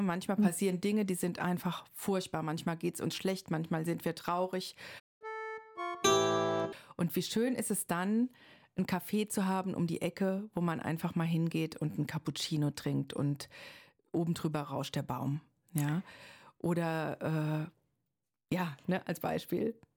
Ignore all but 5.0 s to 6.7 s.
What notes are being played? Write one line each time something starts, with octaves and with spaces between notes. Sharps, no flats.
A4
F4 C#6
A2 E3 E4 G4